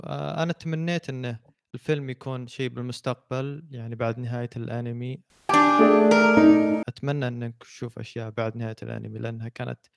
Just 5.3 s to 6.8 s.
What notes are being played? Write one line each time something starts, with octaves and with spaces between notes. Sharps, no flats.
D4 G4 G#5
A3 G#4 D5
A#4
D#4